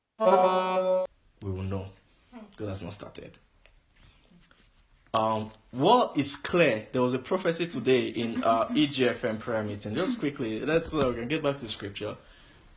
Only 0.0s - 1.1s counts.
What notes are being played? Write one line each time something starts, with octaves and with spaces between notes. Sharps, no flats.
A3
F#3
G3
B3
F#3